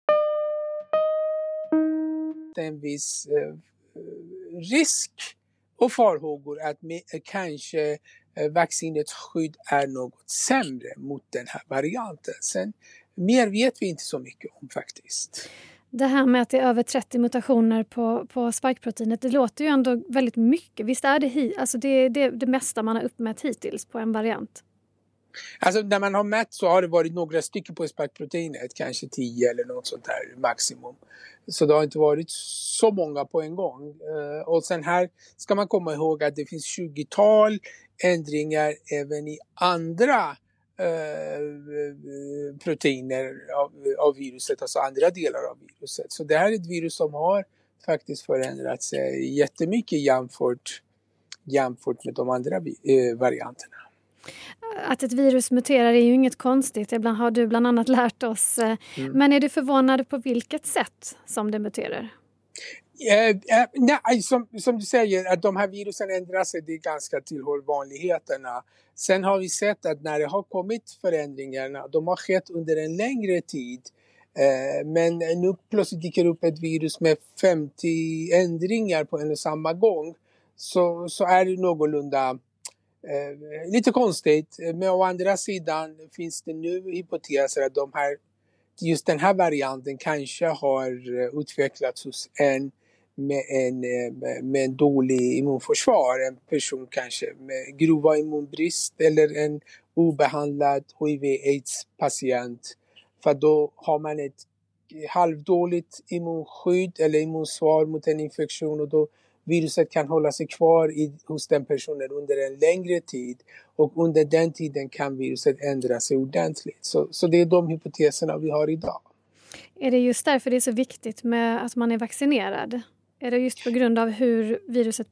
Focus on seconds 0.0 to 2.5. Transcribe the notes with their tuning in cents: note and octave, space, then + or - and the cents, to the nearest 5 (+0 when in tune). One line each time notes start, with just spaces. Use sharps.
D5 +45
D#5 +5
D#4 +20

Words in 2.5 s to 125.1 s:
det en viss eh, risk och farhågor att eh, kanske eh, vaccinets skydd är något sämre mot den här varianten. Sen, mer vet vi inte så mycket om faktiskt. Det här med att det är över 30 mutationer på, på spikeproteinet, det låter ju ändå väldigt mycket. Visst är det, alltså det, det, det mesta man har uppmätt hittills på en variant? Alltså när man har mätt så har det varit några stycken på spikeproteinet, kanske 10 eller något sånt där maximum. Så det har inte varit så många på en gång. Eh, och sen här ska man komma ihåg att det finns 20-tal ändringar även i andra Eh, proteiner av, av, viruset, alltså andra delar av viruset. Så det här är ett virus som har faktiskt förändrat sig jättemycket jämfört, jämfört med de andra eh, varianterna. Att ett virus muterar är ju inget konstigt, det har du bland annat lärt oss. Mm. Men är du förvånad på vilket sätt som det muterar? Eh, eh, nej, som, som du säger, att de här virusen ändrar sig, det är ganska tillhör vanligheterna. Sen har vi sett att när det har kommit förändringarna, de har skett under en längre tid. Eh, men nu plötsligt dyker upp ett virus med 50 ändringar på en och samma gång. Så, så är det någorlunda Eh, lite konstigt, men å andra sidan finns det nu hypoteser att de här, just den här varianten kanske har eh, utvecklats hos en med en, eh, med en dålig immunförsvar. En person kanske med grova immunbrist eller en obehandlad hiv-aids patient. För då har man ett halvdåligt immunskydd eller immunsvar mot en infektion och då viruset kan hålla sig kvar i, hos den personen under en längre tid och under den tiden kan viruset ändra sig ordentligt. Så, så det är de hypoteserna vi har idag. Är det just därför det är så viktigt med att man är vaccinerad? Är det just på grund av hur viruset